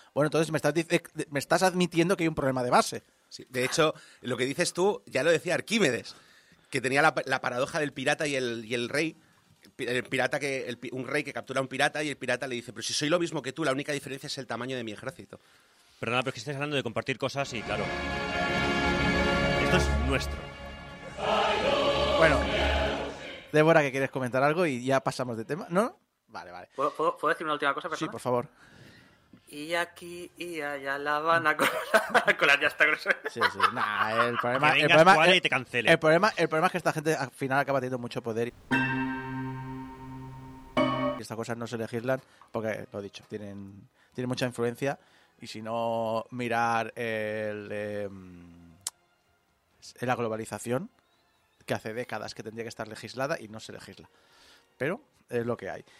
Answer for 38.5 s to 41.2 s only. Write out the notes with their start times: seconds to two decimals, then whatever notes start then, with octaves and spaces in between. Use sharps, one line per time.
38.71 C3 A#5 G6 A6 A#6 E7
40.77 C3 D#4 D5 C#6 C#7 F#7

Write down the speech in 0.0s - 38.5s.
Bueno, entonces me estás, dice- me estás admitiendo que hay un problema de base. Sí, De hecho, lo que dices tú ya lo decía Arquímedes, que tenía la, la paradoja del pirata y el, y el rey. El pi- El pirata que el un rey que captura a un pirata y el pirata le dice, pero si soy lo mismo que tú, la única diferencia es el tamaño de mi ejército. Perdona, pero es que estáis hablando de compartir cosas y claro. Esto es nuestro. Bueno, Débora, que quieres comentar algo y ya pasamos de tema. ¿No? Vale, vale. ¿Puedo, puedo- puedo decir una última cosa, Sí, por favor. Y aquí y allá La con, con la ya está grosera. Sí, sí. Nah, el problema, el problema, Koala y el- te cancele. el problema, el problema es que esta gente al final acaba teniendo mucho poder y